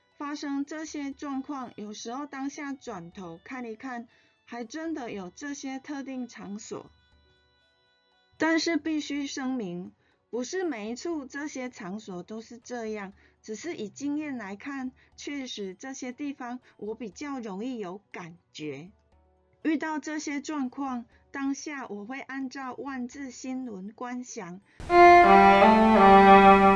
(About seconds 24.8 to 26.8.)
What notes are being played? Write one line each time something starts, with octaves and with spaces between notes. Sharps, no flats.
F4
G3
A3
G3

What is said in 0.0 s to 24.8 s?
发生这些状况。有时候当下转头看一看，还真的有这些特定场所。但是必须声明。不是每一处这些场所都是这样，只是以经验来看，确实这些地方我比较容易有感觉。遇到这些状况，当下我会按照万字心轮观想，